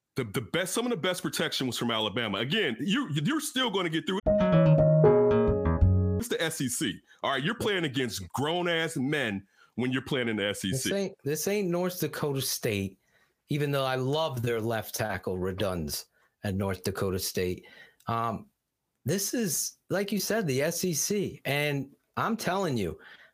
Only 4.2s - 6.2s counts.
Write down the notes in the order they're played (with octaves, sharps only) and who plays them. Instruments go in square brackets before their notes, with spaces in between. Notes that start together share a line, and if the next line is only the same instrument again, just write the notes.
[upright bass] G#3 [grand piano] D#5
[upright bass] F#3
[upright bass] E3 [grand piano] C#5
[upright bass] D#3
[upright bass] D#3 [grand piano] D#5
[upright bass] B2 [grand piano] G#4
[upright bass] A#2
F#2
E2
F#2